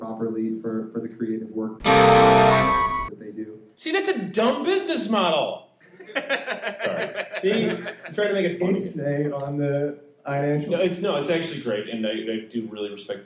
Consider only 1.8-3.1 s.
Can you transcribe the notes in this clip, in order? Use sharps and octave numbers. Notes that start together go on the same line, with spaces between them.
C3 G3 A#3 A4 D#6
B5 C#6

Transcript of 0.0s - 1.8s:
properly for, for the creative work